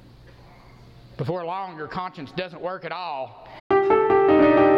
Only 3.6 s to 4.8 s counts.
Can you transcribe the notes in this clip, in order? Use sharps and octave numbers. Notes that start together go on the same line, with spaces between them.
G4
A4
G4
D#4
D4
D#4
G4